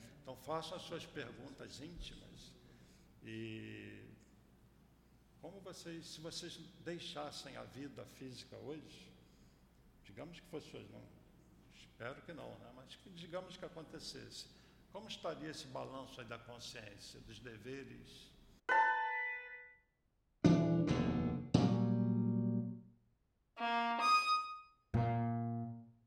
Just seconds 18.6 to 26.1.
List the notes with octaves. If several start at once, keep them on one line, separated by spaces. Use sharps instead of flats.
B4 A5
D#1 E3 D4
F1 D#2 B2 D3
A#2 F#3 G3
A#3
D#6
A#2